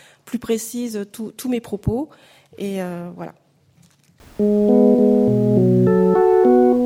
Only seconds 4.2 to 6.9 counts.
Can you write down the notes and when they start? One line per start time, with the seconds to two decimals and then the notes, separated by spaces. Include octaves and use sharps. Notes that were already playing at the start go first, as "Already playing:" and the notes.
4.39 G#3
4.69 B3
4.98 G#3
5.27 B2
5.57 F#3
5.87 A4
6.15 F#4
6.45 B3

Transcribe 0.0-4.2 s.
plus précise tous mes propos. Et euh, voilà.